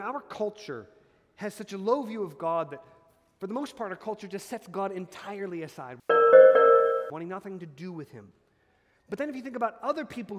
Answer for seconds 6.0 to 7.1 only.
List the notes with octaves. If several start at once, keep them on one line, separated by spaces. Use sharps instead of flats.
A#4 D5
C5 D#5
A#4 D5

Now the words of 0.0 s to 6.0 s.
our culture has such a low view of God that for the most part, our culture just sets God entirely aside,